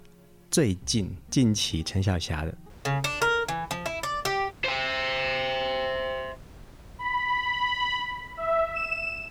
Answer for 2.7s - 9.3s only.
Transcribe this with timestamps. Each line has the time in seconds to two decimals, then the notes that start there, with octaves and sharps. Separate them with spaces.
2.85 C#3
3.04 D4
3.22 A#4
3.48 E3
3.71 F3
3.86 E4
4.03 D5
4.25 G4
4.64 C5 E5
6.99 B5
8.37 E5
8.74 E7